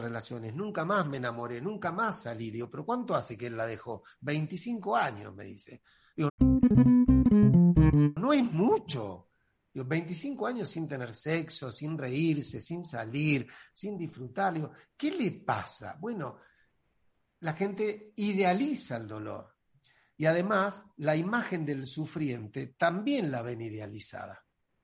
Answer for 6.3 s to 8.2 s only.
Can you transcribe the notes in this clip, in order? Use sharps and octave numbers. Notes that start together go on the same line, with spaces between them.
C2 C4
B3
G#3
C3 B3
B3
C2 C4
B3
G#3
C3
F3
C2 D#3
D3